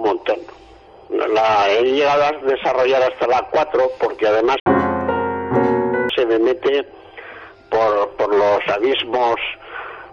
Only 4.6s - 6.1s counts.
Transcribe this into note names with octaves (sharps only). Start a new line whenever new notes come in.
F2 F3 G#3 C#4 F#4
A#4
B2 A#3 C#4
B4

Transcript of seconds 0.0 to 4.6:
montón. La he llegado a desarrollar hasta la 4 porque además